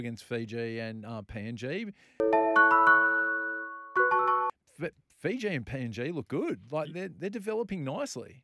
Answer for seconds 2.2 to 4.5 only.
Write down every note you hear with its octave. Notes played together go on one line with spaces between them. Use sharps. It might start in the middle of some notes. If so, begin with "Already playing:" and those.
Already playing: E4 A4 C#5
E5 A5
C#6 F#6
B5 E6
C#6 F#6
F#4 B4 C#6 F#6
A5 C#6
E6
A5 C#6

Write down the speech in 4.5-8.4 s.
F- Fiji and PNG look good. Like they're they're developing nicely.